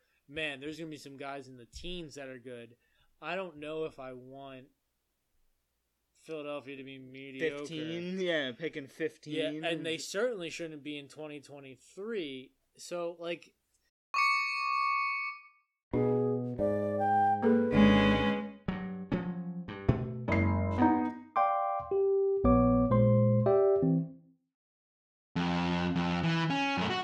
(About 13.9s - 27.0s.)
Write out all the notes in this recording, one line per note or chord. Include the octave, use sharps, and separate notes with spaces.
C#6 D6 C#7
B2 D4 G#4
G#2 D5
G5
A#3 G#4 A4 B4
G#1 D3 G#3 C#4
G2 F#3
F3 F#3 C#4
G2
B2 A3
F#1 G#3 C#4 C7
G2 B3 D#4
D5 F5 G5 C6 D6
G4
A#1 B3 C#5 D6
A#2 G#3 C5 C6
G4 D5 E5 G5
E3 C4
F2
F2
E3
C#4
F#2 A3
F#4